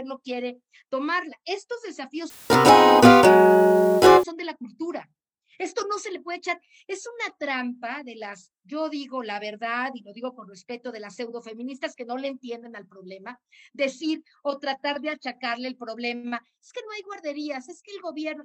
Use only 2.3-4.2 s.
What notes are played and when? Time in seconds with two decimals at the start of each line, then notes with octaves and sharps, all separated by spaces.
2.50 C3 D#3 B3 A#4
2.65 F2 B3 C4 D#4 F4 G#4
3.02 B3 F4 G4 D#5 F5
3.23 F#3 G#3
4.02 E3 F#4 G#4 C5 D5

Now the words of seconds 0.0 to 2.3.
no quiere tomarla. Estos desafíos